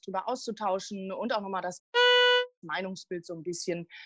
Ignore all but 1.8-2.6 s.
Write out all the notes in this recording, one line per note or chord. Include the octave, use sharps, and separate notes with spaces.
B4